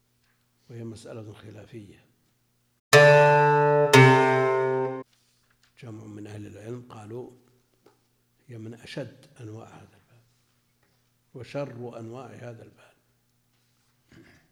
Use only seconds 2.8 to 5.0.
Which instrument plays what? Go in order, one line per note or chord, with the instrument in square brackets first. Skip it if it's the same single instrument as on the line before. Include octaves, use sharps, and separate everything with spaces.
[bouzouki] D3
C3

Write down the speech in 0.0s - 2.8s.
وهي مسألة خلافية.